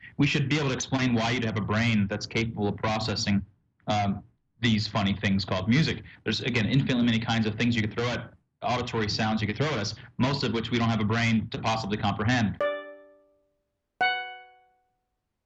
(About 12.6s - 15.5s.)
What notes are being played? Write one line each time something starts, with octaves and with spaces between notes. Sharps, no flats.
D5
F#5